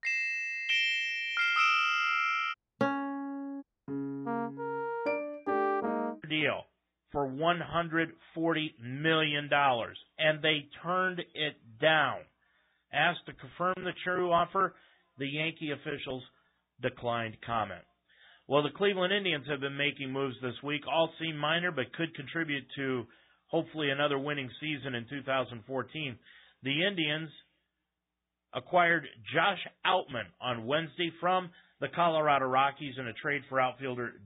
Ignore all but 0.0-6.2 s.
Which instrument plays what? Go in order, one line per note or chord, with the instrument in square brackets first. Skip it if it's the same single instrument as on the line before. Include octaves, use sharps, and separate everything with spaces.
[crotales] A#6 C7 E7
A#6 D7 E7 G7
F6 C7 E7
D#6 E6 D7 E7
[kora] C#4
[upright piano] C#3
[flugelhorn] A#3
A#4
[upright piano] D4 D5 D7
[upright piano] A3 D4 [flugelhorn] G4
[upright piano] G#3 D#4 [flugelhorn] A#3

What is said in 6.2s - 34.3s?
deal for 140 million dollars, and they turned it down. Asked to confirm the Choo offer, the Yankee officials declined comment. Well, the Cleveland Indians have been making moves this week. All seem minor, but could contribute to hopefully another winning season in 2014. The Indians acquired Josh Outman on Wednesday from the Colorado Rockies in a trade for outfielder